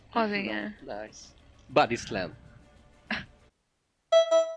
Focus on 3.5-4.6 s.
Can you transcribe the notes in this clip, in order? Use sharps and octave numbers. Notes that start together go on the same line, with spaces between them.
E5
E5